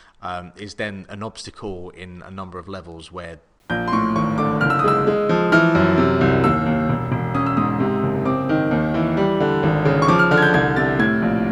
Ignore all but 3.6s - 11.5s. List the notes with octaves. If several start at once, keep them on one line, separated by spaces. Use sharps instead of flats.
A#1 G6
C6
A2 C#6
G#1 C#6
D3 D6
F#1 F6
E6
D#6
G#3 E6
G#3
F3
E3 F6
F#2
C3
C2
D#2 E6
D#2
E1
E1
C#4 D#6
E6
G#2 D#6
C3
F#1
C4 D6
D#3
D#2
E3
G3
D3
G#1
C#3
C#6
F3 D6
F6
D3 F6
G#6
G6
C2 G#6
C3 A6
A2 G#6
A#1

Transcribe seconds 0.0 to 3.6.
um, is then an obstacle in a number of levels where